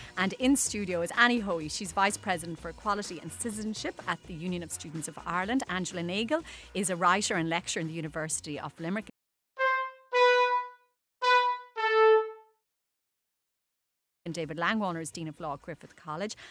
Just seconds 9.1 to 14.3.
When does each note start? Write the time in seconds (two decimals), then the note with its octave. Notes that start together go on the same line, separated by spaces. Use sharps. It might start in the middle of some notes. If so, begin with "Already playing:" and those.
9.59 C5
10.13 B4
11.23 B4
11.77 A4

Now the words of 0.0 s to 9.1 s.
And in studio is Annie Hoey. She's Vice President for Equality and Citizenship at the Union of Students of Ireland. Angela Nagle is a writer and lecturer in the University of Limerick.